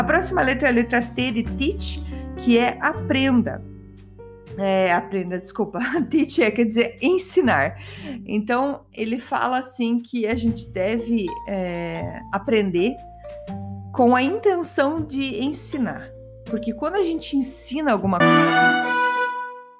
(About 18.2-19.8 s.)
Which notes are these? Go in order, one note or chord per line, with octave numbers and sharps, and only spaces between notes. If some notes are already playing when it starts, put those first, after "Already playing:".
Already playing: E3 B3 D4 D5
F#5
B4